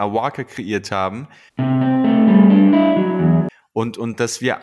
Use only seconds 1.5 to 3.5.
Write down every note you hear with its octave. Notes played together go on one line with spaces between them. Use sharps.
C3
C4
A3
G3
D4
E4
F#3
E2